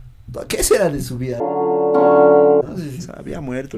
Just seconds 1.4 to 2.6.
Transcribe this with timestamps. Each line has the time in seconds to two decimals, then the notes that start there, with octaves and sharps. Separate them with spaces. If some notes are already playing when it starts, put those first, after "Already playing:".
Already playing: D3 F#3 C#4 F4
1.94 D3 F#3 C#4 F4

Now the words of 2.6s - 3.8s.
No sé si- Había muerto.